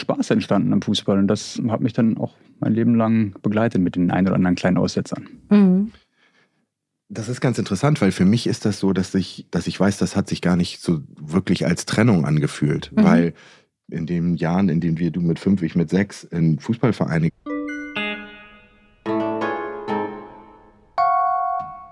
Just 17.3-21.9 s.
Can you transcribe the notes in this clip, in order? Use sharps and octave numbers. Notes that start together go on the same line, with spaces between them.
D4 B4
F#6 C7
G#3 C7
A2 A3
D4
F4 G#4 B4 C#5
G#2 C4 A4
F5 F#5 C#6